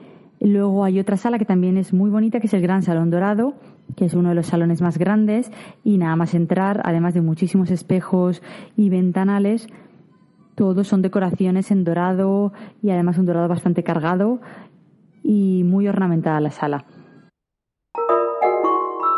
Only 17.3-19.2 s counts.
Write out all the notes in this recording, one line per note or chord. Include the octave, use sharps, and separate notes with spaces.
A#4 A#5
F4 A#4 D5 E5 B5 D#6
F#4 G#4 A#4 D#5 F#5 G#5
E4 C6 C#6
B5 E6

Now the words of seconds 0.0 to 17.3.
Luego hay otra sala que también es muy bonita, que es el Gran Salón Dorado, que es uno de los salones más grandes y nada más entrar, además de muchísimos espejos y ventanales, todos son decoraciones en dorado y además un dorado bastante cargado y muy ornamentada la sala.